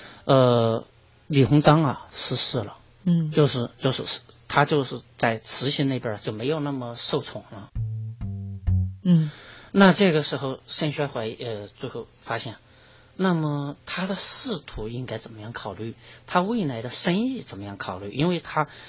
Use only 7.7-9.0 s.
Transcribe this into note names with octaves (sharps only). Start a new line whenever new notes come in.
A2
G2
F#2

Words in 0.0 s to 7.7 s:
呃，李鸿章啊失势了。嗯，就是就是他就是在慈禧那边就没有那么受宠了。